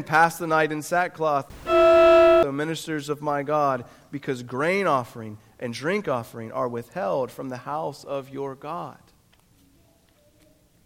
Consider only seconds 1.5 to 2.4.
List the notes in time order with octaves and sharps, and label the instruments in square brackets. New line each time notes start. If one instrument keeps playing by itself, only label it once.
[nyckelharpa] F4 E5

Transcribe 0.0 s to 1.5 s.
pass the night in sackcloth,